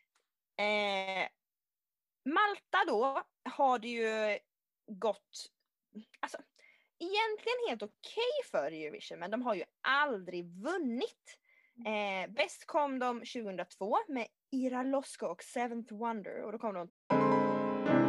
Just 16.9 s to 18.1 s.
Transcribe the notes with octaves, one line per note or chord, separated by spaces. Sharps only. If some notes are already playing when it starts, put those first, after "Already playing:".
D3 G#3 C4 B5
C6
B5
C3 E3 G#3 D4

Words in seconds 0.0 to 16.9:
Eh, Malta då har det ju gått, alltså egentligen helt okej för Eurovision men de har ju aldrig vunnit. Eh, bäst kom de 2002 med Ira Losko och Seventh Wonder och då kom de